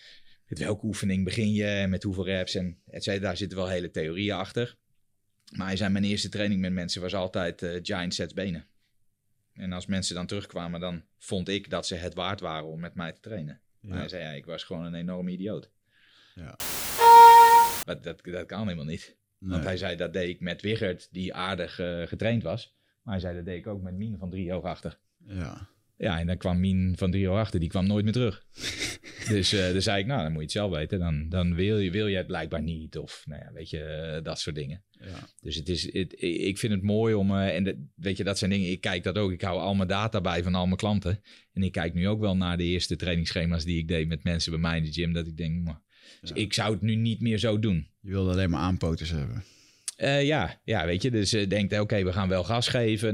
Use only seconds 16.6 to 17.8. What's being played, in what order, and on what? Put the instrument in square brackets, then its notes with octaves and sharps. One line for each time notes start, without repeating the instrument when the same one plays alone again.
[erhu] A#4